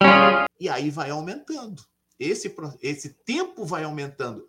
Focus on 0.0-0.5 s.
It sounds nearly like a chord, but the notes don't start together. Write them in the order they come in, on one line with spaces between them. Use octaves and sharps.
G3 C#4 F4 G#4